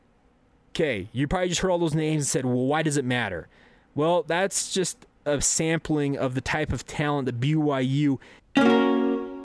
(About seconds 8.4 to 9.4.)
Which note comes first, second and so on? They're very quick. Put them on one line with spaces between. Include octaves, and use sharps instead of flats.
C#4 A#3 F#4 A#4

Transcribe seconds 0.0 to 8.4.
Okay, you probably just heard all those names and said, well, why does it matter? Well, that's just a sampling of the type of talent that BYU